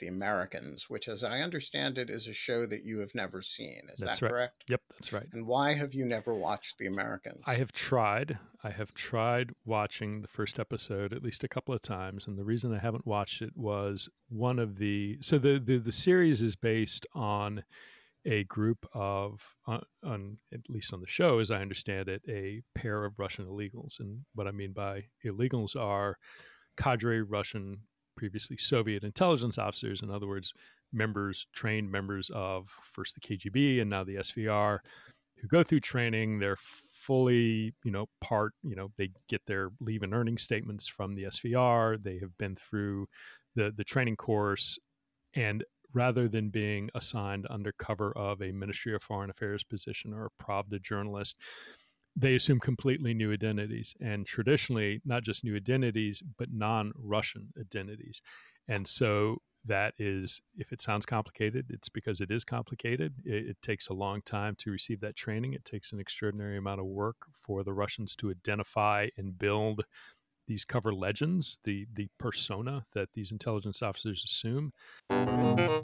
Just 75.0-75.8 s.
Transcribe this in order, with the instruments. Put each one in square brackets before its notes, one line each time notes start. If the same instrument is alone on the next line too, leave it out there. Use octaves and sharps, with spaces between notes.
[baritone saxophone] G2 [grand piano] B2
[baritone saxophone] G#2 [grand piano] B2
[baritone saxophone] D3
[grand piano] G#2 [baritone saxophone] D#3
[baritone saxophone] F3
D#3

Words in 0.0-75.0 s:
The Americans, which, as I understand it, is a show that you have never seen. Is that's that right. correct? Yep, that's right. And why have you never watched The Americans? I have tried. I have tried watching the first episode at least a couple of times, and the reason I haven't watched it was one of the so the the, the series is based on a group of, on, at least on the show, as I understand it, a pair of Russian illegals. And what I mean by illegals are cadre Russian, previously Soviet intelligence officers, in other words, members, trained members of first the KGB and now the SVR, who go through training. They're fully, you know, part, you know, they get their leave and earning statements from the SVR. They have been through the the training course, and rather than being assigned under cover of a Ministry of Foreign Affairs position or a Pravda journalist, they assume completely new identities and traditionally not just new identities but non-russian identities. And so that is if it sounds complicated it's because it is complicated. It, it, takes a long time to receive that training. It takes an extraordinary amount of work for the russians to identify and build these cover legends the the persona that these intelligence officers assume